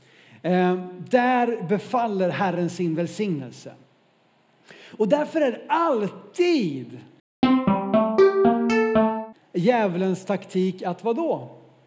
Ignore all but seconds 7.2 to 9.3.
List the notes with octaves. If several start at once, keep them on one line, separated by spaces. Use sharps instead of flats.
C4
G3
A3
G4
A#3
A4
A3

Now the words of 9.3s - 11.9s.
djävulens taktik att vadå?